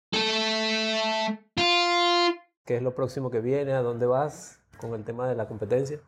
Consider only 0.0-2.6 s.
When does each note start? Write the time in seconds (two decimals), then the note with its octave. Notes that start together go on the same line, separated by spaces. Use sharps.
0.14 A3 A4
1.57 F4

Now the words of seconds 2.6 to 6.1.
¿Qué es lo próximo que viene? ¿A dónde vas con el tema de la competencia?